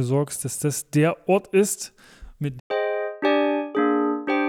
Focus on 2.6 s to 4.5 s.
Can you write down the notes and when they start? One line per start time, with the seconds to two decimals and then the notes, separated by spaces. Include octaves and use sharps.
2.70 G#4 C5 D#5 G5
3.22 D4 G4 D5 G#5
3.75 A#3 D4 G#4
4.27 D4 G4 C5 G5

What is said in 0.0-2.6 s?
sorgst, dass das der Ort ist, mit